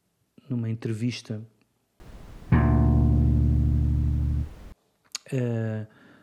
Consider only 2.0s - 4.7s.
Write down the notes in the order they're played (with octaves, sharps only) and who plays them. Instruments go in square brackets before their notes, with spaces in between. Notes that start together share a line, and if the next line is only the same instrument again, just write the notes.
[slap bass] D2 A#2